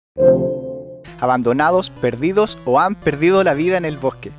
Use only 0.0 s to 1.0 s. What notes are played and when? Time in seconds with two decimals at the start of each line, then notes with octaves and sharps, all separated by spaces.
0.18 D2 C3 F3 C5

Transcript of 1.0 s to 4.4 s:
abandonados, perdidos o han perdido la vida en el bosque.